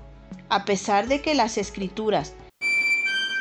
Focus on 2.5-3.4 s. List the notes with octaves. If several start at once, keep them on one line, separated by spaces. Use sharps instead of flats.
D7
G6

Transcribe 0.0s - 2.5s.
A pesar de que las escrituras